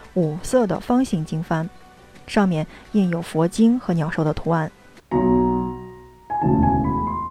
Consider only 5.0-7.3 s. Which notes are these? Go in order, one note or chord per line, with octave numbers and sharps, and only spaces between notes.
B1 B2 A#5
G#5
E1 D2 C#3 E3 A5
G#5
B5
C6